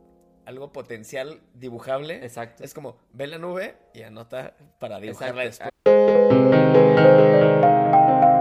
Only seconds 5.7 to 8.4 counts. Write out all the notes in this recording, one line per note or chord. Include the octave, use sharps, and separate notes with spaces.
G#3 C5
G#3
B4
C3
C5
D#3
G#3 B4
D#3
C5
G#3
D5
D#3
D#3 F5
D#3
G5
C4
F5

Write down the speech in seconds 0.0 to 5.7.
algo potencial dibujable. Exacto. Es como, ve la nube y anota para dibujarla Exacto.